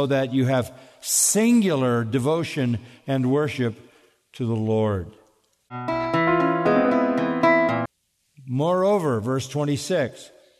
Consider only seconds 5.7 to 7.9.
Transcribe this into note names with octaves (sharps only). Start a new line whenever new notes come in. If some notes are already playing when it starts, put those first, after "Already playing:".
Already playing: B2
E4
E3
F4
C#4
G#3 B3
C4
B3
E4
E3
E4
A#2